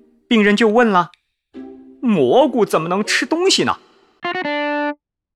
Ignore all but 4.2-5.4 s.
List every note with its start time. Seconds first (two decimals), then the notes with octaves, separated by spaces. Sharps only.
4.25 F4
4.35 F#4
4.45 D4